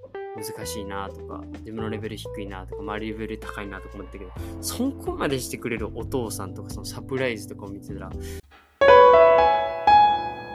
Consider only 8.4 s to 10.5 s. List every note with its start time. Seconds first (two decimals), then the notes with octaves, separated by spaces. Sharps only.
8.81 C#5
8.88 B4
9.13 E5
9.38 G#5
9.87 G#5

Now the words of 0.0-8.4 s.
難しいなとか、自分のレベル低いなとか、周りレベル高いなとか思ったけど、そこまでしてくれるお父さんとか、そのサプライズとかを見てたら、